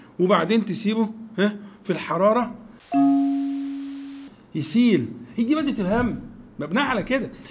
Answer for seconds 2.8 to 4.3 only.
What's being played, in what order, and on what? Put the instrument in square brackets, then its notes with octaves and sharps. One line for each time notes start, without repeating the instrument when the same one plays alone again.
[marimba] C#4 F5